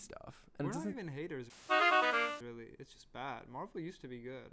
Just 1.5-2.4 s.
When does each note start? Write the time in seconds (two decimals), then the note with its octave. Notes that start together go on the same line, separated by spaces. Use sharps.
1.70 D#4 F#4
1.80 F4 G#4
1.91 D#4 F#4
2.01 B3 D#4
2.12 A#3 D4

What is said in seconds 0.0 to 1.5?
stuff, and We're not even haters,